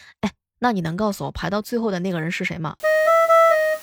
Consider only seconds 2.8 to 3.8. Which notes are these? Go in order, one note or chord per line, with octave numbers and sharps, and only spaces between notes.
D#5
E5
E5
D#5